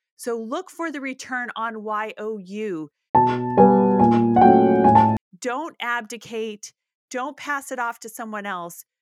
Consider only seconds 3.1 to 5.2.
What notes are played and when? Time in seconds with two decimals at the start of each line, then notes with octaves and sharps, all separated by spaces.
3.15 B2 A5
3.57 G3 B3 G#5
3.99 A#2 G#5
4.36 F#5
4.41 F#3 A3 C#4 G5
4.84 A2 G#5
4.95 A5